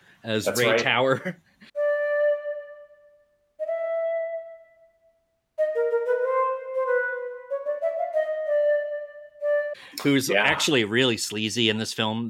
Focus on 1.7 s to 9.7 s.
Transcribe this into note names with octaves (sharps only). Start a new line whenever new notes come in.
D5
D#5
E5
D#5
A#4
A#4
B4
C5
C5
B4
C#5
D5
E5
F5
D#5
D5
D5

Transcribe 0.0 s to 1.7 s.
as That's Ray right. Tower.